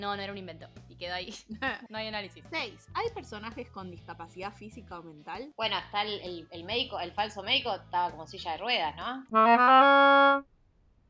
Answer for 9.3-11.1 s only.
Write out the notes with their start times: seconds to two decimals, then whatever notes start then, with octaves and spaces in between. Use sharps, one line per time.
9.34 A3
9.46 A#3
9.57 B3
9.68 C4
9.81 C#4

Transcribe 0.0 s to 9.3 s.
No, no era un invento. Y quedó ahí. No hay análisis. Seis. ¿Hay personajes con discapacidad física o mental? Bueno, está el, el- el médico, el falso médico estaba como silla de ruedas, ¿no?